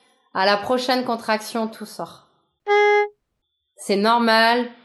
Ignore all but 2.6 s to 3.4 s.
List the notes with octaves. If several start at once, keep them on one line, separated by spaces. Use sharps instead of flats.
G#4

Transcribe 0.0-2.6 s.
à la prochaine contraction, tout sort.